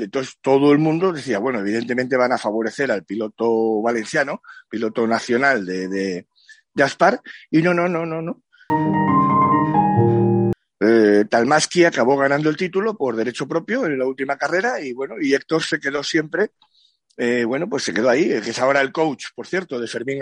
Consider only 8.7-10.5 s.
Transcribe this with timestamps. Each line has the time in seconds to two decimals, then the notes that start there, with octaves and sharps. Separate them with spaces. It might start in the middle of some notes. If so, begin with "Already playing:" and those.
Already playing: D#3 A#5
8.85 G3
8.93 A#5
9.08 C#3 C6
9.30 G#3 C6
9.42 C6
9.51 D#3 A#5
9.74 G3 G#5
9.96 A#2
10.17 G3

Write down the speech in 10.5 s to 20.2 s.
Eh, Talmaski acabó ganando el título por derecho propio en la última carrera y bueno, y Héctor se quedó siempre, eh, bueno, pues se quedó ahí, que es ahora el coach, por cierto, de Fermín